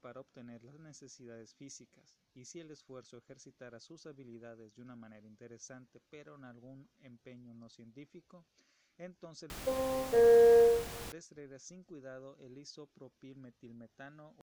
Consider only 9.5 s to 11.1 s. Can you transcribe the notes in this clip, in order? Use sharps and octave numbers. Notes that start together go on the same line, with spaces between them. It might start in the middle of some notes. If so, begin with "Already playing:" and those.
C4
A#3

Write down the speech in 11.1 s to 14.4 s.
les traería sin cuidado el isopropilmetilmetano o